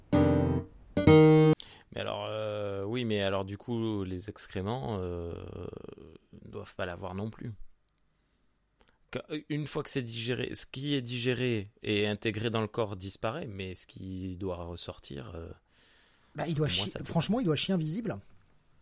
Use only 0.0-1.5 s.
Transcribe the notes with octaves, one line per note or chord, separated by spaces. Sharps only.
F2 C3 D#3 B3 D4
D4
D#3 D#4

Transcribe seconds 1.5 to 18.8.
Mais alors, euh, oui, mais alors du coup, les excréments euh, ne doivent pas l'avoir non plus. Une fois que c'est digéré, ce qui est digéré et intégré dans le corps disparaît, mais ce qui doit ressortir. Euh, bah, il doit franchement, il doit chier invisible.